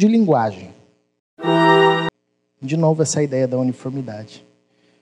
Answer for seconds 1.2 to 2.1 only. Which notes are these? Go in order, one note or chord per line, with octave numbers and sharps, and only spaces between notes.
E3 G4 A#5